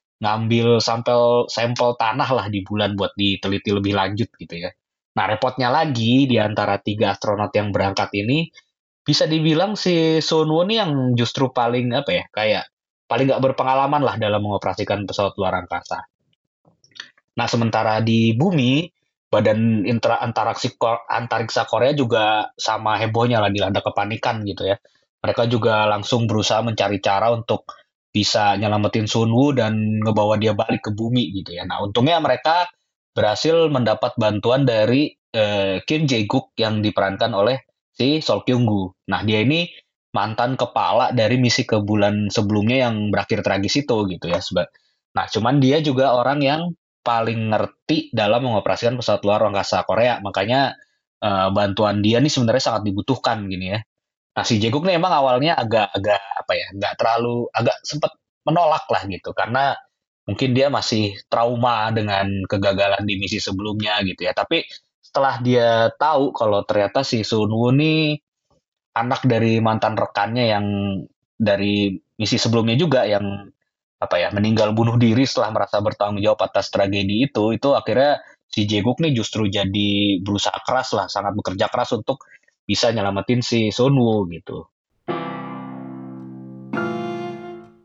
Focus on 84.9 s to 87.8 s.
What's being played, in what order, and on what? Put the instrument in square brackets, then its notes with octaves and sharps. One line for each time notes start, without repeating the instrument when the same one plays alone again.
[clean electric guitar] C2 C4 D5 [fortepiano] E3 F4
[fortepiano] A2 E3 F6 [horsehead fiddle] F4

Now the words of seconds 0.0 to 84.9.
ngambil sampel sampel tanah lah di bulan buat diteliti lebih lanjut gitu ya. Nah, repotnya lagi di antara tiga astronot yang berangkat ini bisa dibilang si Sun Woo ini yang justru paling apa ya kayak paling nggak berpengalaman lah dalam mengoperasikan pesawat luar angkasa. Nah, sementara di bumi badan intra, antariksa, antariksa Korea juga sama hebohnya lah dilanda kepanikan gitu ya. mereka juga langsung berusaha mencari cara untuk bisa nyelamatin Sunwoo dan ngebawa dia balik ke bumi gitu ya. Nah, untungnya mereka berhasil mendapat bantuan dari uh, Kim Jae-guk yang diperankan oleh si Sol Kyung-gu. Nah, dia ini mantan kepala dari misi ke bulan sebelumnya yang berakhir tragis itu gitu ya. Nah, cuman dia juga orang yang paling ngerti dalam mengoperasikan pesawat luar angkasa Korea. Makanya uh, bantuan dia nih sebenarnya sangat dibutuhkan gini ya. Nah si Jeguk nih emang awalnya agak-agak apa ya, nggak terlalu agak sempat menolak lah gitu karena mungkin dia masih trauma dengan kegagalan di misi sebelumnya gitu ya. Tapi setelah dia tahu kalau ternyata si Sunwoo nih anak dari mantan rekannya yang dari misi sebelumnya juga yang apa ya meninggal bunuh diri setelah merasa bertanggung jawab atas tragedi itu itu akhirnya si Jeguk nih justru jadi berusaha keras lah sangat bekerja keras untuk bisa nyelamatin si Sunwoo gitu.